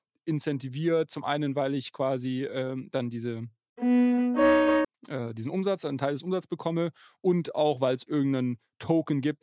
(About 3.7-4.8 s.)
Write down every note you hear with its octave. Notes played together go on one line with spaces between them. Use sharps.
B3
D#4 C#5